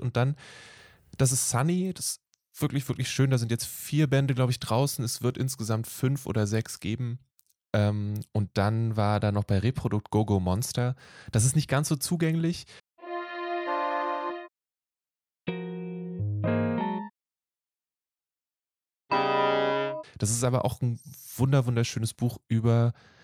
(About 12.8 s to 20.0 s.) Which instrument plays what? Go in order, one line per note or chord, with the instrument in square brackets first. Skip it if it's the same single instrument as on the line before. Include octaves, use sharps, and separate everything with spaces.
[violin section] F4 D#5
[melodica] D4 C5
[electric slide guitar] F3 F#4 A#4
[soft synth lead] G#2
[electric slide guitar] E3 G#4 [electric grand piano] A#3 C5 D#5
[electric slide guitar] F#3 [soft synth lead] G#3 [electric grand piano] A5 A#5
[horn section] C#3 [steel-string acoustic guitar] G3 B3 G4 [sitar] D#4 [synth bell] B5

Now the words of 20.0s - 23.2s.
Das ist aber auch ein wunder, wunderschönes Buch über